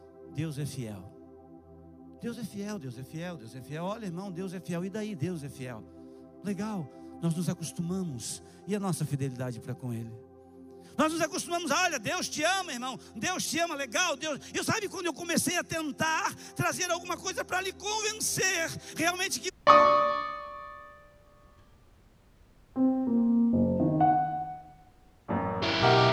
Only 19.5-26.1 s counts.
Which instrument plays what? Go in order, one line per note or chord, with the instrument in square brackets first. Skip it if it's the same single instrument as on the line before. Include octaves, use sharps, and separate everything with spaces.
[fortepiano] D5 C#6 D#6
[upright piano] C4
A#3
F#1
D#3
F#5
[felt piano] A1 F#2
[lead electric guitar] F#3 E4
[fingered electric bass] B2 [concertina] G4 A#4 [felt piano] D#5 E5 F#5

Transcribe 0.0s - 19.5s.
Deus é fiel. Deus é fiel, Deus é fiel, Deus é fiel. Olha, irmão, Deus é fiel. E daí, Deus é fiel. Legal, nós nos acostumamos. E a nossa fidelidade para com Ele? Nós nos acostumamos, olha, Deus te ama, irmão. Deus te ama, legal, Deus. Eu sabe quando eu comecei a tentar trazer alguma coisa para lhe convencer realmente que